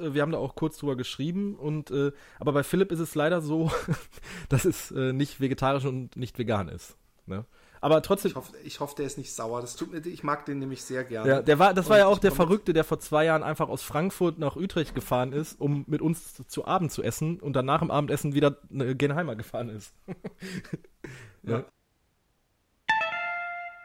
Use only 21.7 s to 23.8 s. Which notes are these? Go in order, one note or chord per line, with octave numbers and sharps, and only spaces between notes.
A5
E5
F5